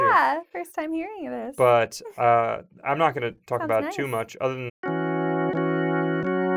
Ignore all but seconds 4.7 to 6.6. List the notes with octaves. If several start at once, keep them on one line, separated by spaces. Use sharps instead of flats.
E3 C#4 F#4
E3 C#4 F#4
F#3 C#4 F#4